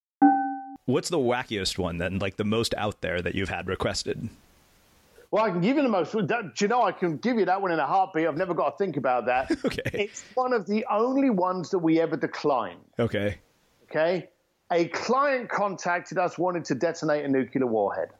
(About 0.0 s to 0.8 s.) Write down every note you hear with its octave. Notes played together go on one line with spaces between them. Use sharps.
C#4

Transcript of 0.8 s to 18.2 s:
What's the wackiest one then, like the most out there that you've had requested? Well, I can give you the most. Do you know I can give you that one in a heartbeat? I've never got to think about that. okay. It's one of the only ones that we ever declined. Okay. Okay. A client contacted us wanting to detonate a nuclear warhead.